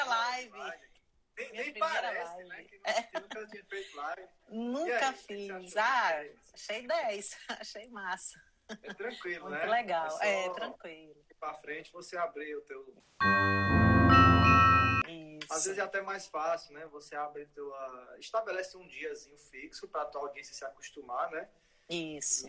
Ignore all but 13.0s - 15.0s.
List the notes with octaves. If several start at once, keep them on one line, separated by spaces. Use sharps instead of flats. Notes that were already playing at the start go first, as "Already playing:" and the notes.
G2 C#6 G6 A#6
A1 F2 A2
E6 A#6 E7
C#6 D#7 E7